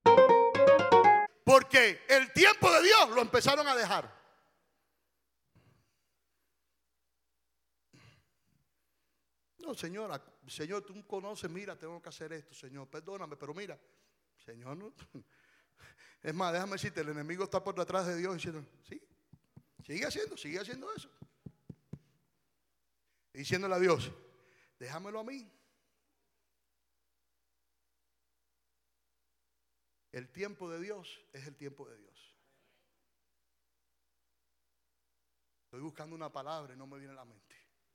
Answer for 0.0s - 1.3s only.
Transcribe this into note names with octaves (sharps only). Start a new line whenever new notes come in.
C4 A#4
C5
A#4
C#4 C5
D#4 C#5
F4 C5
F#4 A#4
F#4 G#4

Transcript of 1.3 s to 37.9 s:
porque el tiempo de Dios lo empezaron a dejar. No, señora, Señor, tú conoces, mira, tengo que hacer esto, Señor, perdóname, pero mira, Señor, no. Es más, déjame decirte, el enemigo está por detrás de Dios diciendo, sí, sigue haciendo, sigue haciendo eso. diciéndole a Dios, déjamelo a mí. El tiempo de Dios es el tiempo de Dios. Estoy buscando una palabra y no me viene a la mente.